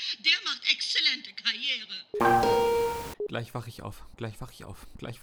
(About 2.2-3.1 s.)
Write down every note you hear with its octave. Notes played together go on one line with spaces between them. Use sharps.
A#2 G5
A#4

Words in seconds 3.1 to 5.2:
Gleich wach ich auf, gleich wach ich auf, gleich